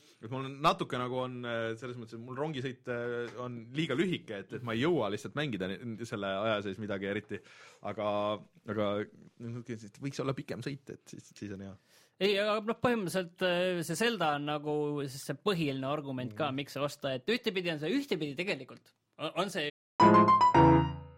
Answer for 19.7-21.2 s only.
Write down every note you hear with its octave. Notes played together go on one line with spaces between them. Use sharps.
A2 F3 G#3 B5
C6
C6
B5
E2 C#3 E3 A#5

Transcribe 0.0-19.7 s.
Et mul natuke nagu on äh, selles mõttes, et mul rongisõit äh, on liiga lühike, et, et ma ei jõua lihtsalt mängida selle aja sees midagi eriti, aga, aga võiks olla pikem sõit, et siis, siis on hea ei, aga noh, põhimõtteliselt äh, see Zelda on nagu see põhiline argument ka mm., miks osta, et ühtepidi on see, ühtepidi tegelikult on see